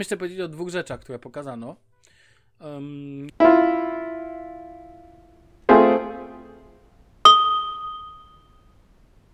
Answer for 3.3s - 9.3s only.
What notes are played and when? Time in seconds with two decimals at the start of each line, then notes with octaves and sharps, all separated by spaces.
3.40 E4 F4
5.69 A3 C4 F4 G#4 C5
7.25 D#6 G7